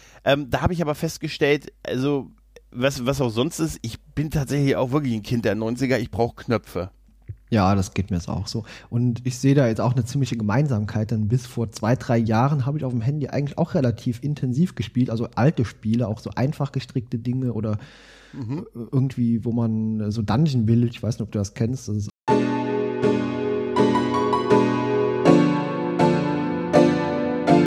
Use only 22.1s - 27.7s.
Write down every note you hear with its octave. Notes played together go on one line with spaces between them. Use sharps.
B2 G#3 D4 A5
B2 G#3 D4
B2 G#3 D4 B5
B5
C#6
B5
B2 G#3 D4
D3 F3 B3 D4 C#5
D3 F3 B3 D4
D3 F3 B3 D4 D5
D3 F3 B3 D4 F5